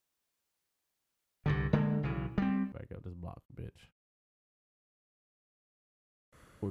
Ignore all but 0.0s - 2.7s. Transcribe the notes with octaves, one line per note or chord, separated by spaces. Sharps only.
C2 G2 D3
D3 G#3 A#3
B1 C#3 E3
G3 C4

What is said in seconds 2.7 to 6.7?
back up. Just block bitch. Or